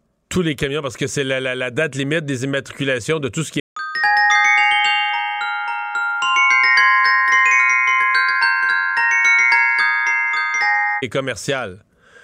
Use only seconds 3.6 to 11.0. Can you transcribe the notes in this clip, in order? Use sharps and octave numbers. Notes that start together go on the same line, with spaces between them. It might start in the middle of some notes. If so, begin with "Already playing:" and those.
D#6 G6
A#6
G#5 G#6
A#6
D#6 G6 C7
C#7
G#5 F7
G7
D#6 G6 F7
A#5
F6
A#5
F6
C6 F7
C#7
G6 C7
A#6
C6 G#6
G6 A#6
A#6
C6 C7
D#7
C#7
F6
C7
C6 C7
G#6
F6 G6
G#6
A#5 G6
G6
F6 G#6
A#5 A#6
C#7
F6 C#7
C7
A#5 G#6
D#6 G6 G#6
A#5 C7
D#6 G6
C7
G#5 A#6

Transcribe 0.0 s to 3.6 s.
tous les camions parce que c'est la, date limite des immatriculations de tout ce qui